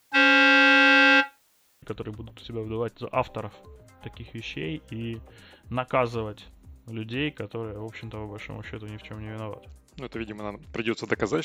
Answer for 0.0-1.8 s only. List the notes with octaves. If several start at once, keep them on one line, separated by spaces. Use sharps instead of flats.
C#4 C5